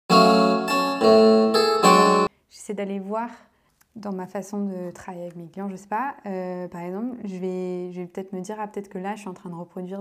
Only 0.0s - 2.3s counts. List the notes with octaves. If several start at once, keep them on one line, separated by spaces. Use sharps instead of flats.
F#3 A3 C#4 F5
C#4 A5
A2 A3
G#4 A4
F#3 G#3 D4 D5 G5 C#6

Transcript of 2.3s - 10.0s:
j'essaie d'aller voir dans ma façon de travailler avec mes clients, je sais pas, par exemple, je vais, je vais peut-être me dire, ah, peut-être que là, je suis en train de reproduire